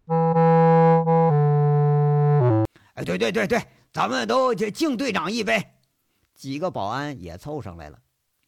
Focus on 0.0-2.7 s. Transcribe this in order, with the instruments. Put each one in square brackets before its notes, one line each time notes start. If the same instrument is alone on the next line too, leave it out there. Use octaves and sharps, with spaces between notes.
[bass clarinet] E3
E3
E3
D3
B2
A2